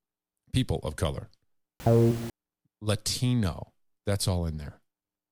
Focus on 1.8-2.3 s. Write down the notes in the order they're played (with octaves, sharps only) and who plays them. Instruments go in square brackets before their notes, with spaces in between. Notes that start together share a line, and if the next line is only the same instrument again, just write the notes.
[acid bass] A#2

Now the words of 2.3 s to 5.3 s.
Latino. That's all in there.